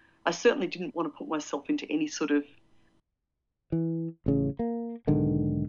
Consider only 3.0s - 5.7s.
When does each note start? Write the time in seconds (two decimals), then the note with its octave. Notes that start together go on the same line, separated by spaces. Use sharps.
3.72 E3
4.26 A1 C#3
4.59 A#3
5.07 B1 G#2 D3 D#3